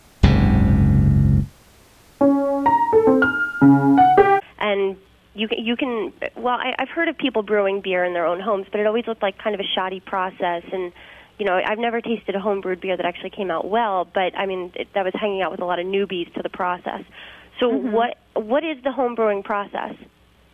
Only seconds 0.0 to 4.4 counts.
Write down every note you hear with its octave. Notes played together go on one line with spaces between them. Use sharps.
F#1 C#2 G#2 C3
C#4
A#5
A4
C4
F6
C#3
F#5
G4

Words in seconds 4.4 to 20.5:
and you can, you can. Well, I, I've heard of people brewing beer in their own homes, but it always looked like kind of a shoddy process. And you know, I've never tasted a home brewed beer that actually came out well. But I mean, it, that was hanging out with a lot of newbies to the process. So, mm-hmm. what what is the home brewing process?